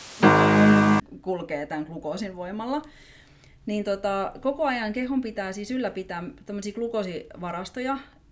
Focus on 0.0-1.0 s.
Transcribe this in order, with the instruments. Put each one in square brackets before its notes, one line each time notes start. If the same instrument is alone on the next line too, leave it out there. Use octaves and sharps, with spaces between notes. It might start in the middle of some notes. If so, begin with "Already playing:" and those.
[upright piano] G#1 G#2 [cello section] G#3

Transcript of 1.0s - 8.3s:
kulkee tämän glukoosin voimalla, niin tota, koko ajan kehon pitää siis ylläpitää tämmöisiä glukoosivarastoja,